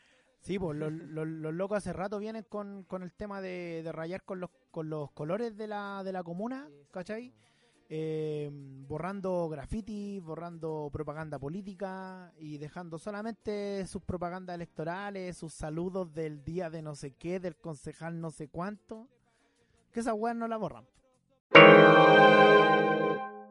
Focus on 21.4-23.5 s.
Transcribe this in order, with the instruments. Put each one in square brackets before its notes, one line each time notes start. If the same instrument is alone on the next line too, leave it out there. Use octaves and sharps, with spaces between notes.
[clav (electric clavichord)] D#3 E3 C#5 [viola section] G#3 C5 G5